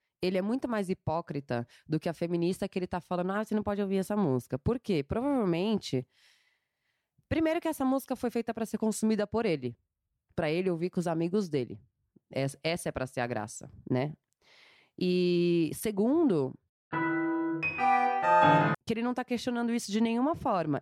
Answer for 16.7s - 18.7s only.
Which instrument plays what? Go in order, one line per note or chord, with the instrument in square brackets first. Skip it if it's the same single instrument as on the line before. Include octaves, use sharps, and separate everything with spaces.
[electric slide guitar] D#3 E4 B4
[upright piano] D#7
[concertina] B3 G5 [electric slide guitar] G4
[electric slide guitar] F3 [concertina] D#5 A5
[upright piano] A1 D3 G#5
[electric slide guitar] C3 G#3 A3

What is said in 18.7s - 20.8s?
que ele não tá questionando isso de nenhuma forma.